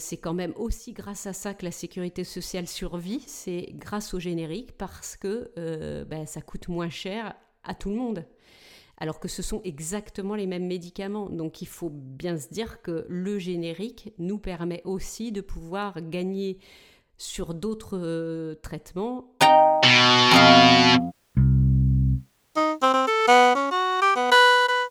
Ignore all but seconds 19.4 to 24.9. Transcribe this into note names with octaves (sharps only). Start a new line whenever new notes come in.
D#4 G5 A#5
B2
F2 D#5 F5
C2
D#4
C4
C4
A4
B3
C#4
F#4
G4
B3
B4
B4